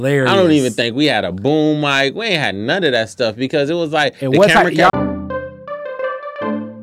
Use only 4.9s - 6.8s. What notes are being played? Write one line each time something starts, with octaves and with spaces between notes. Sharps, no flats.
E2 C3 G3 D4 D5
C5
D5
C5
C5
D5
D5
D5
A2 A3 D4 C5